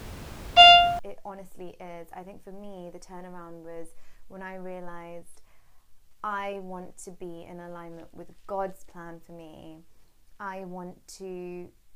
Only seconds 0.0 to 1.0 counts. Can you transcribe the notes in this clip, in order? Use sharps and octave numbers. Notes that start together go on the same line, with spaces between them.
F5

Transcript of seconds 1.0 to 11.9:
It honestly is. I think for me, the turnaround was when I realized I want to be in alignment with God's plan for me. I want to